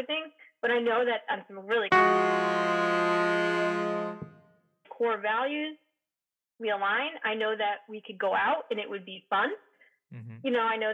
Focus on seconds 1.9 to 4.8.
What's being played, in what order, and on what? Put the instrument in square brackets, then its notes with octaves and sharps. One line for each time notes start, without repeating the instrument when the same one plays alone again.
[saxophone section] F3 G#3 [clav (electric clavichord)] F#4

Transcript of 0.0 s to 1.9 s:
things, but I know that on some really